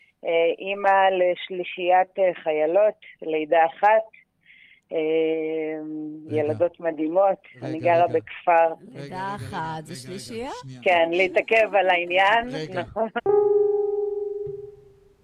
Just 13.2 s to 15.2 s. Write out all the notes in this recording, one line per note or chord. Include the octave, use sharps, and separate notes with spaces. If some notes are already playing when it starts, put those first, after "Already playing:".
G4 G#4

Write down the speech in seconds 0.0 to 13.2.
אה, אימא לשלישיית אה, חיילות, לידה אחת, אה. ילדות מדהימות. אני גרה. בכפר, לידה אחת, זה שלישייה? כן, להתעכב על העניין, נכון?